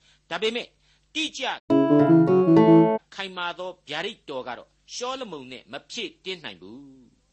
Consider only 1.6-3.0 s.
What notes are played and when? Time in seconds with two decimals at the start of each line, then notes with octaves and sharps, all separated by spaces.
1.70 C#3 E4
1.89 D3
1.99 C#3
2.08 E3
2.27 F#3 C#4
2.47 E3
2.56 A3
2.67 E3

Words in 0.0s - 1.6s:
ဒါပေမဲ့တိကျ